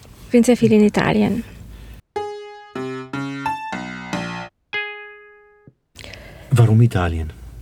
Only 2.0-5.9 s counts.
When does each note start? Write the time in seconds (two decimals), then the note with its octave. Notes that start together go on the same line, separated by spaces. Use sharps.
2.16 G#4
2.75 C3
3.13 C#3
3.46 A5
3.73 B1
4.13 A#1
4.73 G#4 G#5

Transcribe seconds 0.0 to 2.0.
bin sehr viel in Italien.